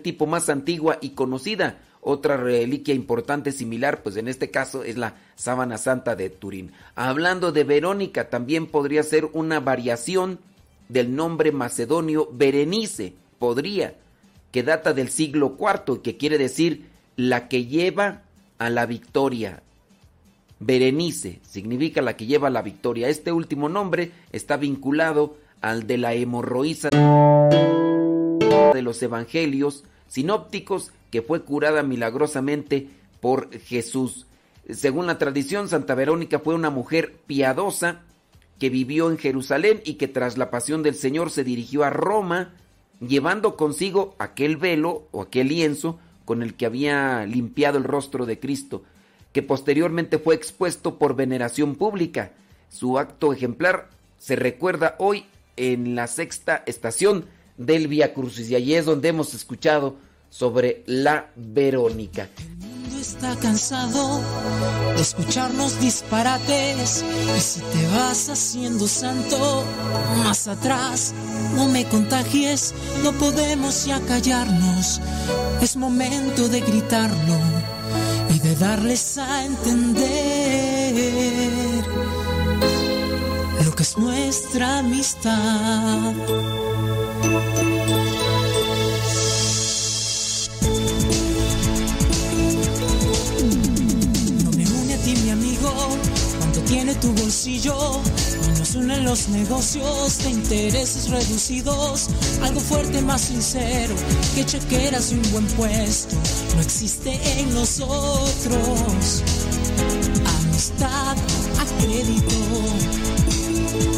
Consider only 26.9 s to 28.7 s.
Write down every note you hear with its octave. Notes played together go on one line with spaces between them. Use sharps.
D3 D4
E3 E4
A3 A4
G3 G4